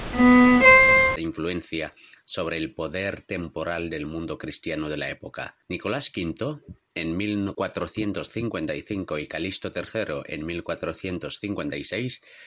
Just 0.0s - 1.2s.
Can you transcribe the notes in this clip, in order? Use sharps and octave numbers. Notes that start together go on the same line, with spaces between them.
B3
C5